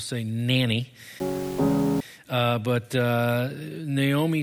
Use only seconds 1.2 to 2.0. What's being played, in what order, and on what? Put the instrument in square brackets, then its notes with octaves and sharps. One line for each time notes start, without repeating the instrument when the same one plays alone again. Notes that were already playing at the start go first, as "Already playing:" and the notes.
Already playing: [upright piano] C#3 F#3 C#4
E2 C#3 G#3 C#4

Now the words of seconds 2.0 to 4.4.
Uh, but uh, Naomi